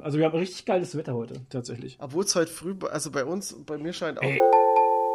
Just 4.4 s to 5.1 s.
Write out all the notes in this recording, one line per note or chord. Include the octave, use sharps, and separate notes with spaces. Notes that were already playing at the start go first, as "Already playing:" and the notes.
Already playing: F4 A4 C5 G5
A5
A5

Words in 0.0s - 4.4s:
Also wir haben richtig geiles Wetter heute, tatsächlich. Obwohl es heute früh, also bei uns, bei mir scheint auch Ey.